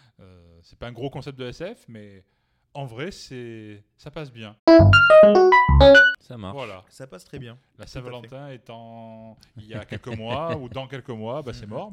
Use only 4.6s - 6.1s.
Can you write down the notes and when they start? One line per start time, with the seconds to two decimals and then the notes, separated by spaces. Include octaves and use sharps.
4.68 E4
4.79 G1
4.93 F6
5.10 D#5
5.23 G#3
5.35 F#4
5.52 B5
5.69 C#2
5.81 C#4
5.95 F#6